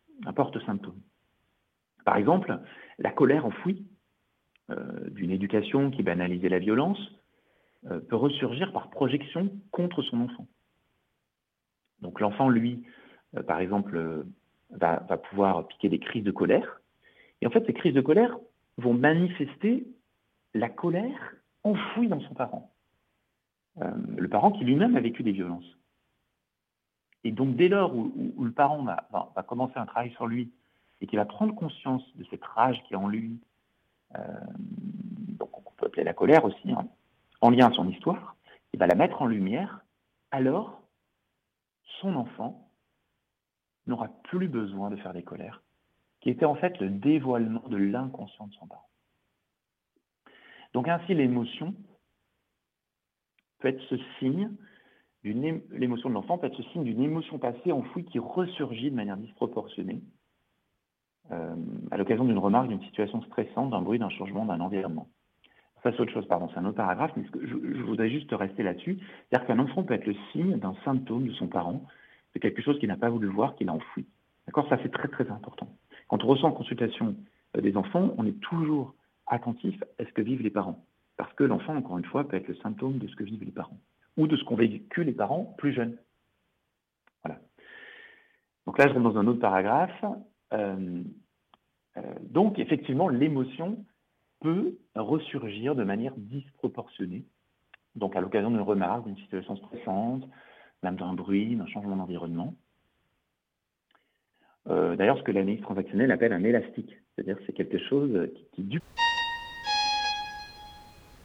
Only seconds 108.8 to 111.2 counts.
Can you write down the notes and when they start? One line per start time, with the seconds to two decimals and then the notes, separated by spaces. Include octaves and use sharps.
108.98 A#5
109.66 G#5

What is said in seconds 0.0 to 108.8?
un porte-symptôme. Par exemple, la colère enfouie euh, d'une éducation qui banalisait la violence euh, peut ressurgir par projection contre son enfant. Donc l'enfant, lui, euh, par exemple, va, pouvoir piquer des crises de colère. Et en fait, ces crises de colère vont manifester la colère enfouie dans son parent. le parent qui lui-même a vécu des violences. Et donc dès lors où, le parent va, va, commencer un travail sur lui et qu'il va prendre conscience de cette rage qui est en lui, euh, donc on peut appeler la colère aussi, hein, en lien à son histoire, il va la mettre en lumière, alors son enfant n'aura plus besoin de faire des colères, qui était en fait le dévoilement de l'inconscient de son parent. Donc ainsi l'émotion peut être ce signe l'émotion de l'enfant peut être ce signe d'une émotion passée enfouie qui ressurgit de manière disproportionnée euh, à l'occasion d'une remarque, d'une situation stressante, d'un bruit, d'un changement, d'un environnement. Ça, c'est autre chose, pardon, c'est un autre paragraphe, mais je, je, voudrais juste rester là-dessus. C'est-à-dire qu'un enfant peut être le signe d'un symptôme de son parent, de quelque chose qu'il n'a pas voulu voir, qu'il a enfoui. D'accord? Ça, c'est très, très important. Quand on ressent en consultation euh, des enfants, on est toujours attentif à ce que vivent les parents. Parce que l'enfant, encore une fois, peut être le symptôme de ce que vivent les parents. Ou de ce qu'ont vécu les parents plus jeunes. Voilà. Donc là, je rentre dans un autre paragraphe. Euh, euh, donc, effectivement, l'émotion peut ressurgir de manière disproportionnée. Donc, à l'occasion d'une remarque, d'une situation stressante, même d'un bruit, d'un changement d'environnement. Euh, d'ailleurs, ce que l'analyse transactionnelle appelle un élastique, c'est-à-dire c'est quelque chose qui, du